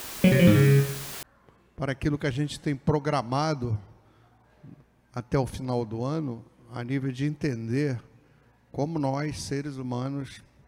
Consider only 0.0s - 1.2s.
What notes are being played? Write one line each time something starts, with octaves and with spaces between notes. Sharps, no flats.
F#3
C3
F3
G#2
C#3